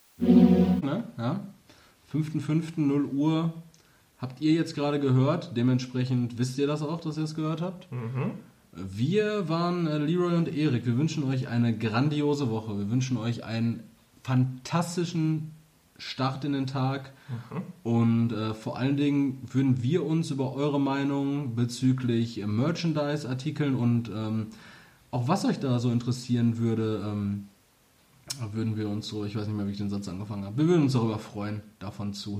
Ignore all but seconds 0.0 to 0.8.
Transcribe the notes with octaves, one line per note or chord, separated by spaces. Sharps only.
F2 F#3 A#3 B3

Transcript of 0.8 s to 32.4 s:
ne? Ja. 5.5. 0 Uhr. Habt ihr jetzt gerade gehört. Dementsprechend wisst ihr das auch, dass ihr es gehört habt. Wir waren äh, Leroy und Erik. Wir wünschen euch eine grandiose Woche. Wir wünschen euch einen fantastischen Start in den Tag. Und äh, vor allen Dingen würden wir uns über eure Meinung bezüglich Merchandise-Artikeln und ähm, auch was euch da so interessieren würde, ähm, würden wir uns so, ich weiß nicht mehr, wie ich den Satz angefangen habe, wir würden uns darüber freuen, davon zu